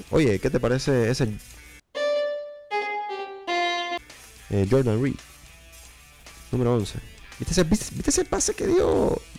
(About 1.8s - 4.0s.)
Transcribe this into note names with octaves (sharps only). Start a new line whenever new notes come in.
D5
G#4
G4
F4